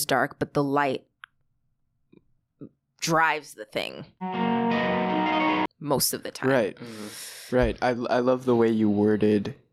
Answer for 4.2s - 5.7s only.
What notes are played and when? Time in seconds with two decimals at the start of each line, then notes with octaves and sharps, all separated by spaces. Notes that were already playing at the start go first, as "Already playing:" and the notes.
Already playing: F#3
4.34 A#3
4.71 F#3 B4 D#5
5.09 D#4
5.26 F5
5.32 D#5
5.40 C#5
5.47 F#3 G#4 B4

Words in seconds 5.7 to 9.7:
most of the time. Right. Mhm. Right. I, I love the way you worded